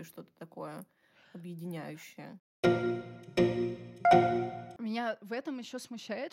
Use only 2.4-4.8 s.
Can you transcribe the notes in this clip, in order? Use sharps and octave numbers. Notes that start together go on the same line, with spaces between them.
A#2 F3 A#3 D4 F5
A#2 F3 A#3 D4
F5
A#2 F3 A#3 D4 F#5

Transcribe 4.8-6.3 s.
Меня в этом еще смущает,